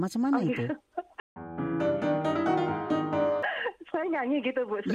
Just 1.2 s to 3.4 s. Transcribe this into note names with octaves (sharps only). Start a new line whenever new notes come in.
E2
C#3 E3
G2 D4
D#3 D4
G2 D#4
E4
D#3 F#4
F4
G#2
D#3 D#4
G#2 D4